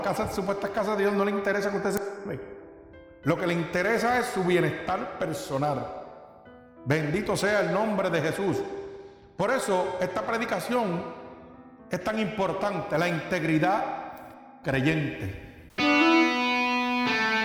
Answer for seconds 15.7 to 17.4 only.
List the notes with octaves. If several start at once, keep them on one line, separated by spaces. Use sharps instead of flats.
B3 D4
E4
A3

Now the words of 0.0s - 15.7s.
casas, supuestas casas de Dios no le interesa que usted se lo que le interesa es su bienestar personal. Bendito sea el nombre de Jesús. Por eso esta predicación es tan importante, la integridad creyente.